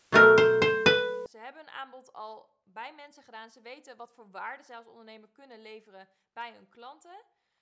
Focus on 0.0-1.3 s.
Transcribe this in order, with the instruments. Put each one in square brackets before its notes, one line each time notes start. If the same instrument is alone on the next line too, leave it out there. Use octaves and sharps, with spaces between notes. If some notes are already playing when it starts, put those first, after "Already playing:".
[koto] B2 F#3 A3 A#4
C5
C5
B4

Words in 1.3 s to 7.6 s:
Ze hebben een aanbod al bij mensen gedaan. Ze weten wat voor waarde zij als ondernemer kunnen leveren bij hun klanten.